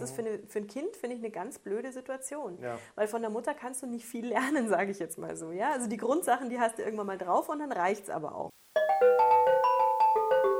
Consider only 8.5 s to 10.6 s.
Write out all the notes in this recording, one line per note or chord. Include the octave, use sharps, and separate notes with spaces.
D#5
G5
B4
A5
A5
C5
B5
A5
A5
A4
C5
G4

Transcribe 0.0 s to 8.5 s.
ist für, eine, für, ein Kind, finde ich, eine ganz blöde Situation. Ja. Weil von der Mutter kannst du nicht viel lernen, sage ich jetzt mal so. Ja? Also die Grundsachen, die hast du irgendwann mal drauf und dann reicht es aber auch.